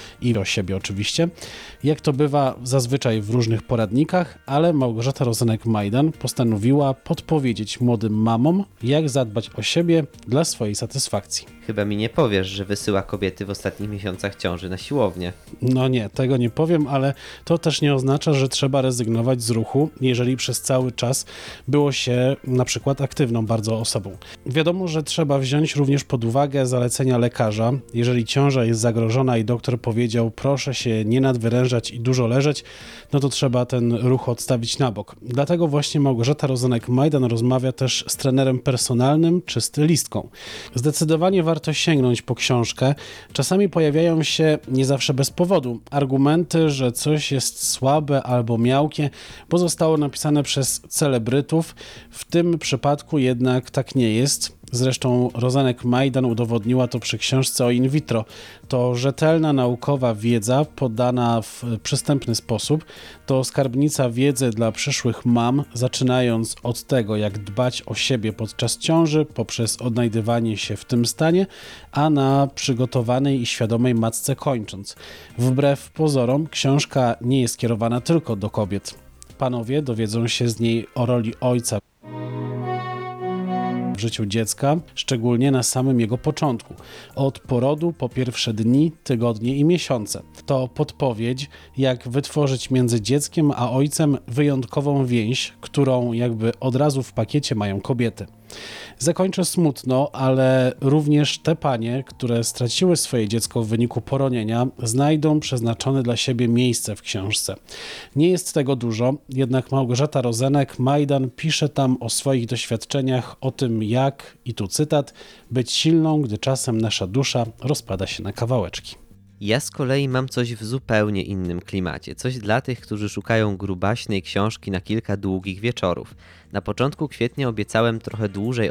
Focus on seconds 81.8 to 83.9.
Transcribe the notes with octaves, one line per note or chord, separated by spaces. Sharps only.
B2 G#3 B3 D#4
F#4
B2 F#3 B3 F#4
F#4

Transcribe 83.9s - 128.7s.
w życiu dziecka, szczególnie na samym jego początku, od porodu po pierwsze dni, tygodnie i miesiące. To podpowiedź, jak wytworzyć między dzieckiem a ojcem wyjątkową więź, którą jakby od razu w pakiecie mają kobiety. Zakończę smutno, ale również te panie, które straciły swoje dziecko w wyniku poronienia, znajdą przeznaczone dla siebie miejsce w książce. Nie jest tego dużo, jednak Małgorzata Rozenek Majdan pisze tam o swoich doświadczeniach, o tym jak, i tu cytat, być silną, gdy czasem nasza dusza rozpada się na kawałeczki. Ja z kolei mam coś w zupełnie innym klimacie. Coś dla tych, którzy szukają grubaśnej książki na kilka długich wieczorów. Na początku kwietnia obiecałem trochę dłużej